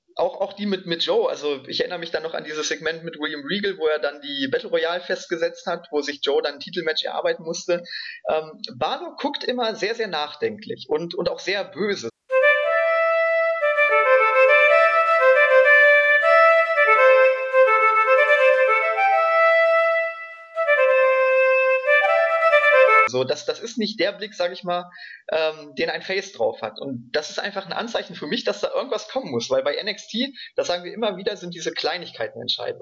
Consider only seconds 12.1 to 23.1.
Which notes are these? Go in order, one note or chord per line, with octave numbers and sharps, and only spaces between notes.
C5
D5
E5
D5
D5
A4
C5
A4
C5
D5
E5
E5
E5
C5
D5
C5
D5
E5
E5
D5
A4
C5
C5
A4
A4
A4
C5
D5
D5
C5
C5
A4
E5
G5
E5
E5
D5
C5
C5
D5
G5
E5
E5
E5
D5
D5
C5
A4